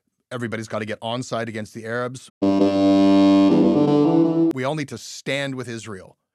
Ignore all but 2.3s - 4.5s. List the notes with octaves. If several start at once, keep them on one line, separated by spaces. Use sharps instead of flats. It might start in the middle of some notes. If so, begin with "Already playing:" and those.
G2
G2
E2
G2
D3
D3
E3
E3